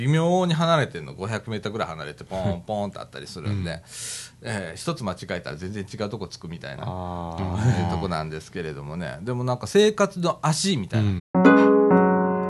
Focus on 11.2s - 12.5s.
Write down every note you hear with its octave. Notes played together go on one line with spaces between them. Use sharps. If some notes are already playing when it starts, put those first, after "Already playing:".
F#3
G#3 C#4 G#4 B4
F#3